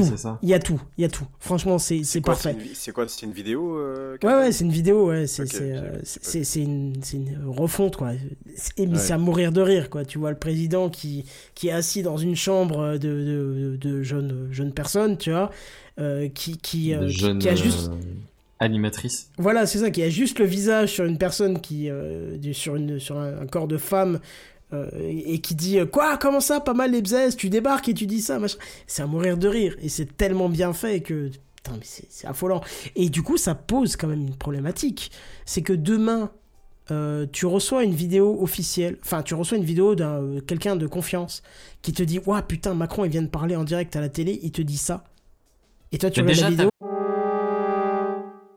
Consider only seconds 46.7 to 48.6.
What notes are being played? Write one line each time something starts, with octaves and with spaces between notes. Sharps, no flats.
G3 G#3 G4 G#4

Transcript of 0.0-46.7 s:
c'est ça Il y a tout. Il y a tout. Franchement, c'est c'est Quoi, parfait. C'est une, c'est quoi C'est une vidéo euh, Ouais, ouais, c'est une vidéo, ouais, c'est euh, ok. c'est c'est une c'est une refonte quoi. C'est- Mais Ouais. c'est à mourir de rire quoi. Tu vois le président qui qui est assis dans une chambre de de, de jeunes jeunes personnes, tu vois, euh, qui qui, euh, qui- jeune qui a juste euh, animatrice. voilà, c'est ça, qui a juste le visage sur une personne qui, euh, sur une, sur un, corps de femme, euh, et, qui dit euh, quoi, comment ça, pas mal les tu débarques et tu dis ça, machin. C'est à mourir de rire, et c'est tellement bien fait que, putain, mais c'est c'est affolant. Et du coup, ça pose quand même une problématique, c'est que demain. euh, tu reçois une vidéo officielle, enfin tu reçois une vidéo d'un euh, quelqu'un de confiance qui te dit ouah putain Macron il vient de parler en direct à la télé, il te dit ça. Et toi tu regardes déjà, la vidéo.